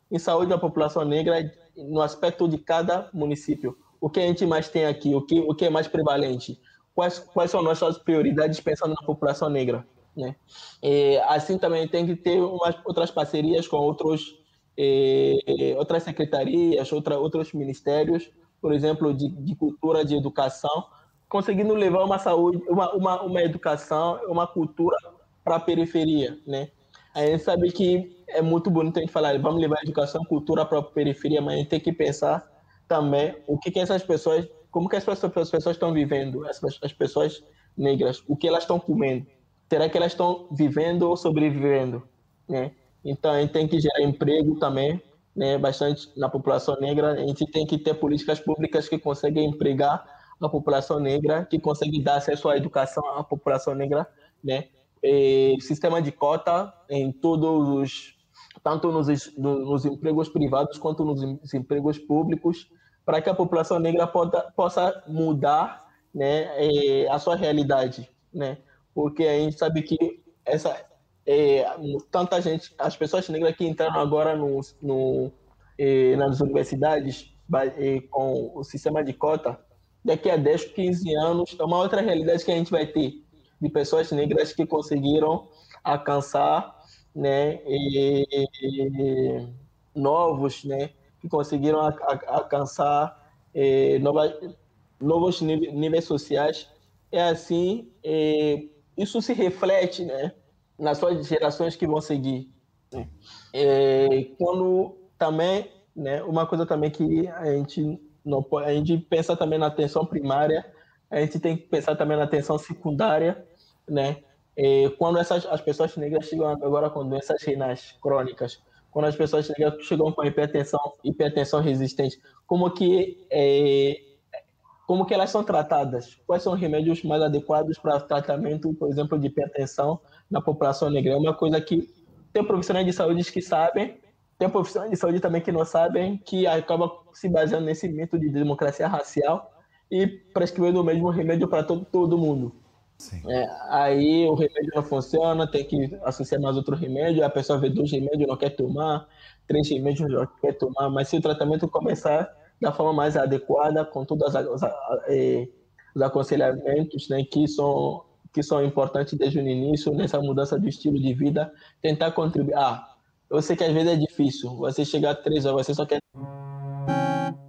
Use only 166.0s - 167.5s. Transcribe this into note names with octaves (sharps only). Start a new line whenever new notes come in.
C#3
E3 C4 C#4 G5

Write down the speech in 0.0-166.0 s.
em saúde da população negra no aspecto de cada município. O que a gente mais tem aqui, o que, o que é mais prevalente? Quais, quais são nossas prioridades pensando na população negra. Né? E, assim também tem que ter umas, outras parcerias com outros, outras secretarias, outra, outros ministérios, por exemplo, de, de cultura, de educação, conseguindo levar uma saúde, uma, uma, uma educação, uma cultura para a periferia, né? A gente sabe que é muito bonito a gente falar, vamos levar educação, cultura para a periferia, mas a gente tem que pensar também o que, que essas pessoas como que as pessoas, as pessoas estão vivendo, as, as pessoas negras, o que elas estão comendo? Será que elas estão vivendo ou sobrevivendo? Né? Então, a gente tem que gerar emprego também, né, bastante na população negra. A gente tem que ter políticas públicas que conseguem empregar a população negra, que conseguem dar acesso à educação à população negra, né? E sistema de cota em todos os tanto nos, nos empregos privados quanto nos empregos públicos, para que a população negra poda, possa mudar né, é, a sua realidade, né? Porque a gente sabe que essa é, tanta gente, as pessoas negras que entraram agora no, no é, nas universidades com o sistema de cota, daqui a 10, 15 anos, é uma outra realidade que a gente vai ter de pessoas negras que conseguiram alcançar né, e, e, novos, né, que conseguiram a, a, alcançar é, novas, novos níveis, níveis, sociais. É assim, é, isso se reflete né, nas suas gerações que vão seguir. É, quando também, né, uma coisa também que a gente não pode, a gente pensa também na atenção primária, a gente tem que pensar também na atenção secundária, né? É, quando essas as pessoas negras chegam agora com doenças renais crônicas, quando as pessoas negras chegam com hipertensão, hipertensão resistente, como que é, como que elas são tratadas? Quais são os remédios mais adequados para tratamento, por exemplo, de hipertensão na população negra? É uma coisa que tem profissionais de saúde que sabem, tem profissionais de saúde também que não sabem, que acaba se baseando nesse mito de democracia racial e prescrevendo o mesmo remédio para todo, todo mundo. É, aí o remédio não funciona, tem que associar mais outro remédio, a pessoa vê dois remédios não quer tomar, três remédios não quer tomar, mas se o tratamento começar da forma mais adequada, com todos os, os aconselhamentos né, que, são, que são importantes desde o início, nessa mudança do estilo de vida, tentar contribuir. Ah, eu sei que às vezes é difícil, você chegar a três horas, você só quer